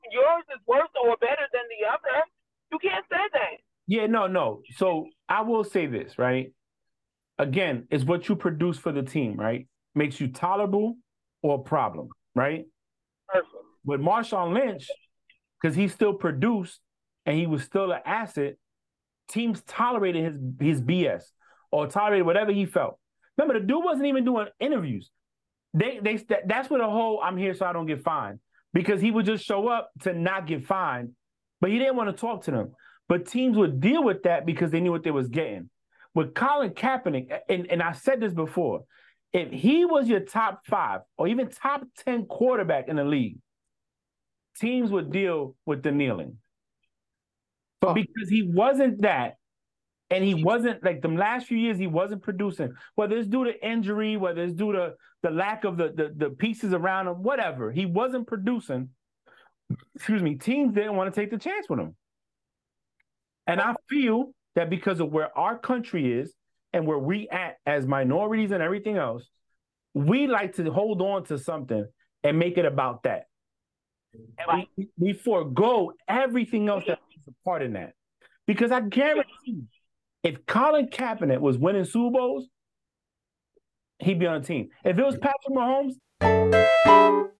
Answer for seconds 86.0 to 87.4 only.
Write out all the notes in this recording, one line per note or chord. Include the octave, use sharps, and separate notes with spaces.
F#2 A4 D5 E5 A5
C5 E5
G3 D4 G4 G#4 B5